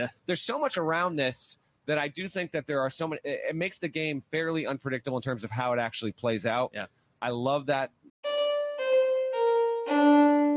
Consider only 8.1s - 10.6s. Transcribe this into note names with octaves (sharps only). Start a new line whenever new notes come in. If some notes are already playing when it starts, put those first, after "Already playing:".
D5
C5
A#4
D4